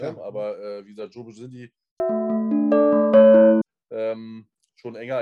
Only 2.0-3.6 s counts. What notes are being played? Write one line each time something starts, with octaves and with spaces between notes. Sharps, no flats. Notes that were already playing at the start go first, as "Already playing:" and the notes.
Already playing: F#4 E5
A3
A3
D4
A4 D5
A3
A3 C#5
E4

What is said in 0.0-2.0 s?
Ja, ne? Aber äh, wie gesagt, Joe sind die